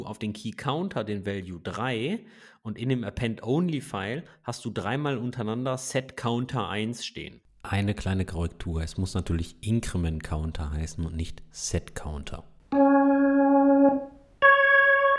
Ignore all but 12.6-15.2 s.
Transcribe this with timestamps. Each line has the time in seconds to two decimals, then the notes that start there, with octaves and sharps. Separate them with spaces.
12.72 C#4
14.42 C#5